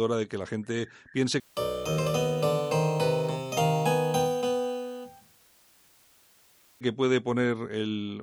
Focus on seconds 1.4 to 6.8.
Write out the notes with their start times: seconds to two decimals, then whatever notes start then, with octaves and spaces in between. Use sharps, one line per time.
1.57 B1 D5
1.86 D#2 D#5
1.98 C5
2.07 D5
2.14 B3 D#5
2.43 D3 D5
2.71 D#3 C5
3.00 C3 B4
3.29 C3
3.52 D#5
3.57 D#3 F5
3.86 B3 G#5
4.14 B3 G5
4.43 B3